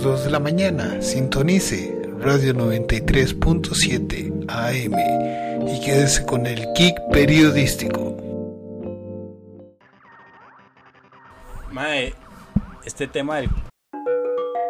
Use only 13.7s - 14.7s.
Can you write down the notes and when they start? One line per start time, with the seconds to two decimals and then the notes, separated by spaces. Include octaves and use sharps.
13.93 D4
14.06 B4
14.25 A4
14.38 D6
14.55 F5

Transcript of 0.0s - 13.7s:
2 de la mañana, sintonice Radio 93.7 AM y quédese con el Geek Periodístico. Mae, este tema del,